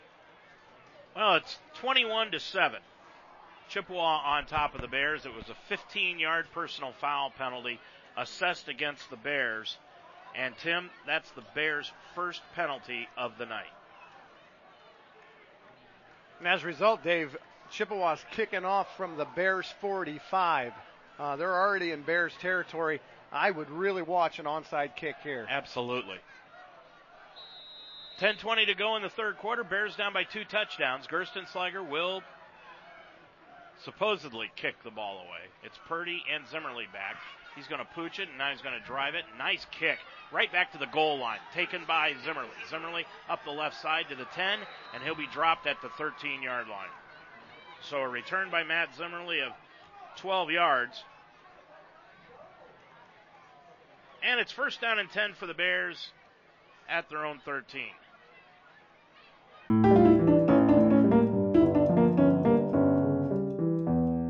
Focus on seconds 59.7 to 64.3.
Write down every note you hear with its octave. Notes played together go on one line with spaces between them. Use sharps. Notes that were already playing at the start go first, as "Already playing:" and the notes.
Already playing: A2
G4
G3 F4
E4
E3
D4
A1 C#4
D4
A2
C#4
G3
A#3
G2
E4
G1
D4
F3
A#3
G1 C#4
G2 A#3
G1 C#4
C#3
G3
E3
E2